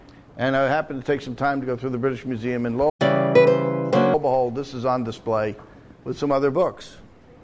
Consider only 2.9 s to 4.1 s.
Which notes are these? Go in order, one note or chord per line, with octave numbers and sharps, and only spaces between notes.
C#3 E3 G3 D5
B4
C5
C#3 F#3 A#3 D4 C5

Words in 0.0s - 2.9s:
and I happened to take some time to go through the British Museum, and lo